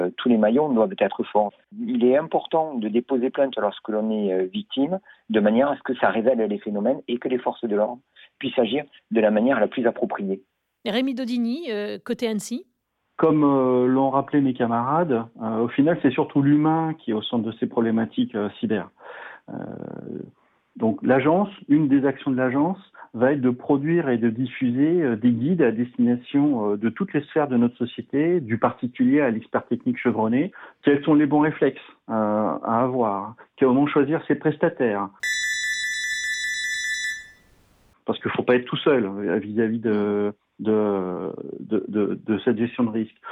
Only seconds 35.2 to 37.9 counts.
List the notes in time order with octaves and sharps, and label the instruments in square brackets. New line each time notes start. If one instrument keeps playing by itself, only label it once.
[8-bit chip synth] A6 B6